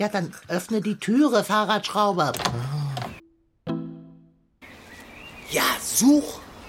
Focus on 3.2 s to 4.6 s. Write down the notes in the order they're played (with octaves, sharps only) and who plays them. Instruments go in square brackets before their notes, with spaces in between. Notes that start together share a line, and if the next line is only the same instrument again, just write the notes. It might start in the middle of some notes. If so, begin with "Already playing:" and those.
Already playing: [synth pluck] E4
E3 A3 C4 E4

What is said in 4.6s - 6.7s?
Ja, such.